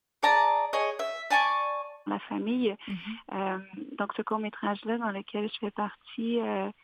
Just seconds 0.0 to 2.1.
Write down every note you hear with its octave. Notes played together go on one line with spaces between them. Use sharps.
G#4 D5 A5 A#5
G#4 C#5 D#5
E5
D5 G#5 A5 C#6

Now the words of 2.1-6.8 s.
la famille. Mm-hmm. donc ce court métrage là dans lequel je fais partie,